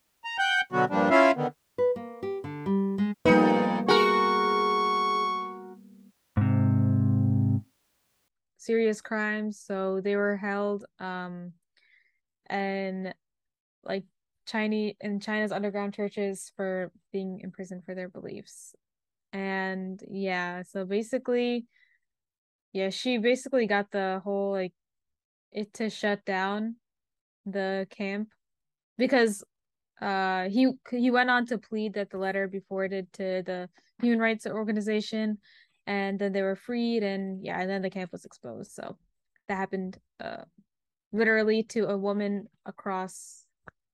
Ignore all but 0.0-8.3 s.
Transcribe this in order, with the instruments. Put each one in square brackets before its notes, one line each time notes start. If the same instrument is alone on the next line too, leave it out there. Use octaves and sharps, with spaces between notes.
[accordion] A#5
F#5 G5 G6
B2 D3 F#3 B3 F#4
G2 A#2 F3 G3 D4
C#4 E4 F4 E5 F5
D3 D#3 B3
[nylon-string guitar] B4
A#3
G4
D3
G3
G#3
[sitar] F2 D#4 [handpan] G3 A#3 B3 [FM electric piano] B4
[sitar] F#4 A#4 [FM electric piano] G#4 [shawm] C#6
[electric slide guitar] G#2 C3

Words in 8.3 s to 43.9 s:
serious crimes so they were held um and like Chinese in China's underground churches for being imprisoned for their beliefs. And yeah so basically yeah she basically got the whole like it to shut down the camp because uh he he went on to plead that the letter be forwarded to the human rights organization and then they were freed and yeah and then the camp was exposed. So that happened uh literally to a woman across